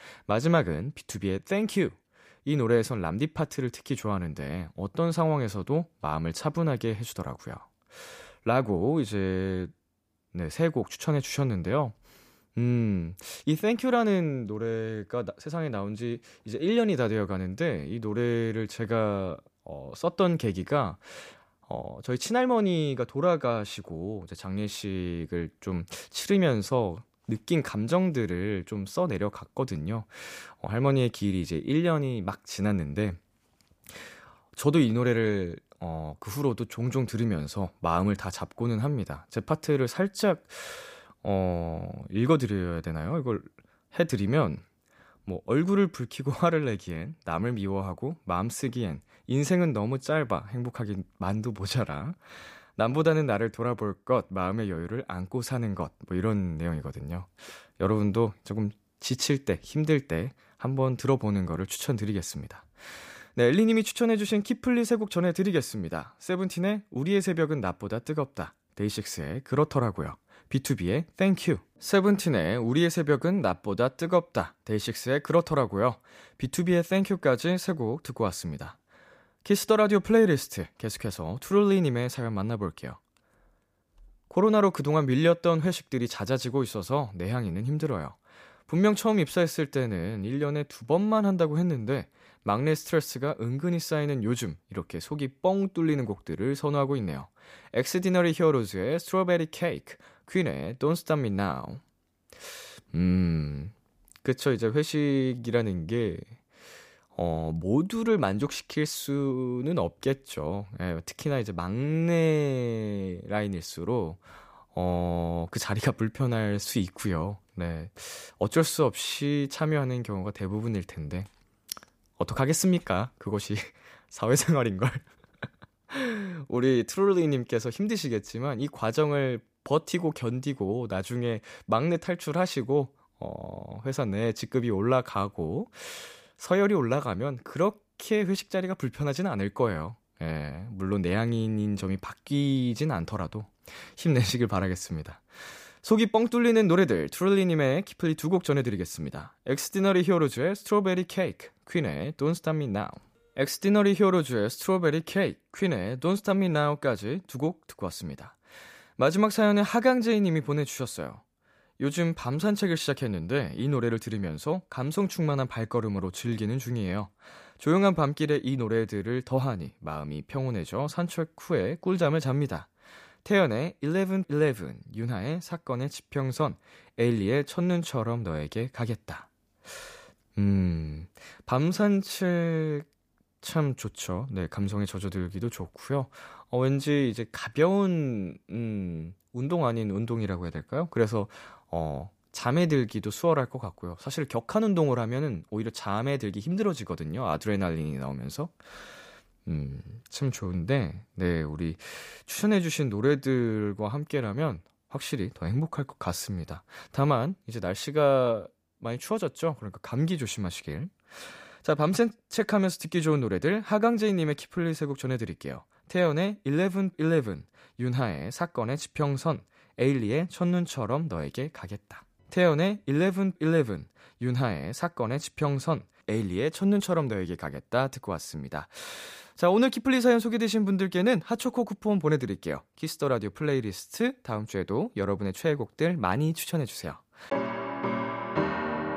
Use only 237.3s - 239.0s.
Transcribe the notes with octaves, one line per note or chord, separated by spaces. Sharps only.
C2 A#2 G3 C#4
C2 A#2 G3
F1 D#2 D#3 G3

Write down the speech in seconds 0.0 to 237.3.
마지막은 B2B의 Thank You. 이 노래에선 람디 파트를 특히 좋아하는데 어떤 상황에서도 마음을 차분하게 해주더라고요. 라고 이제 네, 세 곡 추천해 주셨는데요. 음, 이 Thank You라는 노래가 나, 세상에 나온 지 이제 1년이 다 되어 가는데 이 노래를 제가 어, 썼던 계기가 어, 저희 친할머니가 돌아가시고 이제 장례식을 좀 치르면서 느낀 감정들을 좀 써 내려 갔거든요. 어, 할머니의 길이 이제 1년이 막 지났는데 저도 이 노래를 어, 그 후로도 종종 들으면서 마음을 다 잡고는 합니다. 제 파트를 살짝 어, 읽어드려야 되나요? 이걸 해드리면, 뭐, 얼굴을 붉히고 화를 내기엔, 남을 미워하고, 마음 쓰기엔, 인생은 너무 짧아, 행복하긴 만두 모자라. 남보다는 나를 돌아볼 것, 마음의 여유를 안고 사는 것, 뭐 이런 내용이거든요. 여러분도 조금 지칠 때, 힘들 때, 한번 들어보는 거를 추천드리겠습니다. 네, 엘리님이 추천해주신 키플리 세곡 전해드리겠습니다. 세븐틴의 우리의 새벽은 낮보다 뜨겁다. 데이식스의 그렇더라고요. B2B의 Thank You. 세븐틴의 우리의 새벽은 낮보다 뜨겁다. 데이식스의 그렇더라고요. B2B의 Thank You까지 세 곡 듣고 왔습니다. Kiss the Radio playlist 계속해서 트롤리님의 사연 만나볼게요. 코로나로 그동안 밀렸던 회식들이 잦아지고 있어서 내향이는 힘들어요. 분명 처음 입사했을 때는 1년에 두 번만 한다고 했는데 막내 스트레스가 은근히 쌓이는 요즘 이렇게 속이 뻥 뚫리는 곡들을 선호하고 있네요. 엑스디너리 히어로즈의 Strawberry Cake, 퀸의 Don't Stop Me Now. 음, 그쵸. 이제 회식이라는 게, 어, 모두를 만족시킬 수는 없겠죠. 예, 특히나 이제 막내 라인일수록, 어, 그 자리가 불편할 수 있고요. 네. 어쩔 수 없이 참여하는 경우가 대부분일 텐데, 어떡하겠습니까? 그것이 사회생활인걸. 우리 트롤리님께서 힘드시겠지만, 이 과정을 버티고 견디고, 나중에 막내 탈출하시고, 어, 회사 내 직급이 올라가고, 서열이 올라가면, 그렇게 회식 자리가 불편하진 않을 거예요. 예, 물론 내향인인 점이 바뀌진 않더라도, 힘내시길 바라겠습니다. 속이 뻥 뚫리는 노래들 트롤리님의 키플리 두 곡 전해드리겠습니다. 엑스디너리 히어로즈의 Strawberry Cake, 퀸의 Don't Stop Me Now. 엑스디너리 히어로즈의 Strawberry Cake, 퀸의 Don't Stop Me Now까지 두 곡 듣고 왔습니다. 마지막 사연은 하강재희 님이 보내주셨어요. 요즘 밤 산책을 시작했는데 이 노래를 들으면서 감성 충만한 발걸음으로 즐기는 중이에요. 조용한 밤길에 이 노래들을 더하니 마음이 평온해져 산책 후에 꿀잠을 잡니다. 태연의 1111, 윤하의 사건의 지평선, 에일리의 첫눈처럼 너에게 가겠다. 음, 밤 산책 참 좋죠. 네, 감성에 젖어들기도 좋고요. 어, 왠지 이제 가벼운, 음, 운동 아닌 운동이라고 해야 될까요? 그래서, 어, 잠에 들기도 수월할 것 같고요. 사실 격한 운동을 하면은 오히려 잠에 들기 힘들어지거든요. 아드레날린이 나오면서. 음, 참 좋은데, 네, 우리 추천해주신 노래들과 함께라면 확실히 더 행복할 것 같습니다. 다만, 이제 날씨가 많이 추워졌죠? 그러니까 감기 조심하시길. 자, 밤산책하면서 듣기 좋은 노래들, 하강재희님의 키플리 세곡 전해드릴게요. 태연의 1111, 윤하의 사건의 지평선, 에일리의 첫눈처럼 너에게 가겠다. 태연의 1111, 윤하의 사건의 지평선, 에일리의 첫눈처럼 너에게 가겠다 듣고 왔습니다. 자, 오늘 키플리 사연 소개되신 분들께는 핫초코 쿠폰 보내드릴게요. Kiss the Radio playlist 다음 주에도 여러분의 최애곡들 많이 추천해주세요.